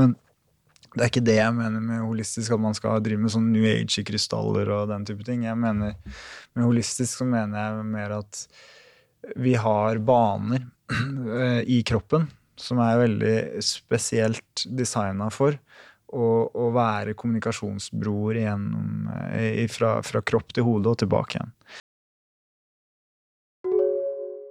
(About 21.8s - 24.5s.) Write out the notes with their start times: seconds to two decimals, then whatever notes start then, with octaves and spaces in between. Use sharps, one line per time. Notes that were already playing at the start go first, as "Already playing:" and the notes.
23.64 F#4
23.72 G#4
23.79 C#5